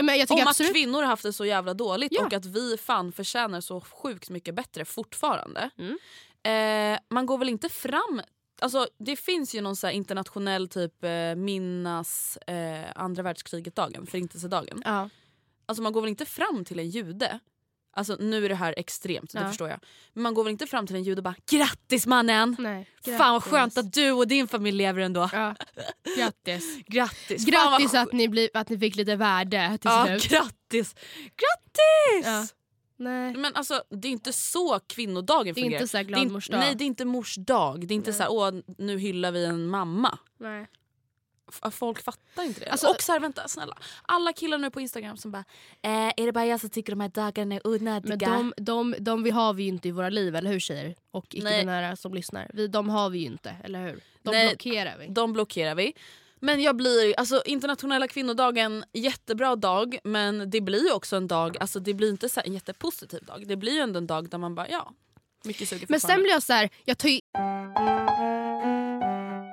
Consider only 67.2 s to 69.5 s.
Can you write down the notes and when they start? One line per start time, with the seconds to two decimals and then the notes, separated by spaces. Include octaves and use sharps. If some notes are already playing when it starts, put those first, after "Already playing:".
67.35 G3 G5
67.76 A3 G#5
67.87 G5
67.97 G5
68.08 G#5
68.18 A#3
68.60 B3
69.01 G3 F#5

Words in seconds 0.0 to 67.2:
Mm. Ja, jag tycker om absolut- att kvinnor har haft det så jävla dåligt Ja. och att vi fan förtjänar så sjukt mycket bättre fortfarande. Mm. Eh, man går väl inte fram Alltså, det finns ju någon så här internationell typ eh, minnas eh, andra världskriget-dagen, förintelsedagen. Ja. Alltså man går väl inte fram till en jude Alltså nu är det här extremt, det Ja. förstår jag. Men man går väl inte fram till en jude och bara “grattis mannen! Nej. Fan vad Grattis. skönt att du och din familj lever ändå. Ja. Grattis. Grattis! Grattis att ni, bli, att ni fick lite värde till Ja, slut. grattis! Grattis! Ja. Nej. Men alltså det är inte så kvinnodagen Det är fungerar. inte så glad Det är. Nej det är inte mors dag. Det är inte så här, åh nu hyllar vi en mamma. Nej. Folk fattar inte det. Alltså- och så här, vänta snälla. Alla killar nu på Instagram som bara eh, är det bara jag som tycker de här dagarna är onödiga? Men de, de, de vi har vi ju inte i våra liv, eller hur tjejer? Och icke-binära som lyssnar. Vi, de har vi ju inte, eller hur? De Nej. blockerar vi. De blockerar vi. Men jag blir, alltså internationella kvinnodagen, jättebra dag men det blir ju också en dag, alltså det blir inte så en jättepositiv dag. Det blir ju ändå en dag där man bara ja, mycket suger Men sen blir jag så här, jag tar ju